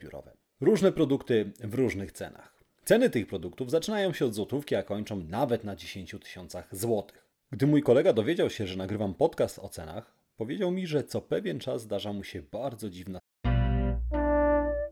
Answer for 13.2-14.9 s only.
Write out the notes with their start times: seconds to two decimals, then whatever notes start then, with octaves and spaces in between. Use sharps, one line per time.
13.44 A#1 B2 F3 G3
14.14 E2 D4 D5